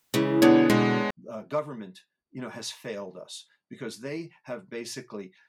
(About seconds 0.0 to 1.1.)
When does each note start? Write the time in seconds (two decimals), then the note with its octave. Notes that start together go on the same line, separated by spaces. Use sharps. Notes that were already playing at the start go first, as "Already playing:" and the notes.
0.14 C#3 E3 G#3
0.42 B2 D3 B3 D4 G#4 C#5
0.70 B2 D3 G#3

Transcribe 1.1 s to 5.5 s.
uh, government, you know, has failed us because they have basically